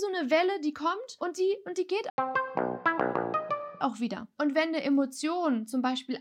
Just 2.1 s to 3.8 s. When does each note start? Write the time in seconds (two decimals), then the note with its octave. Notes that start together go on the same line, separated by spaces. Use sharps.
2.18 C4
2.35 C5
2.57 B1
2.86 E4
2.99 B1
3.15 A#1
3.34 D#5
3.51 D5